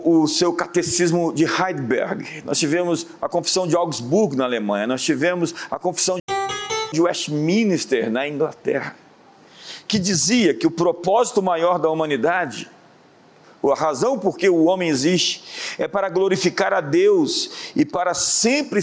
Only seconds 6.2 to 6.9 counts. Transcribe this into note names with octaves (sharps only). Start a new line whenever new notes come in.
G4
G#4
A4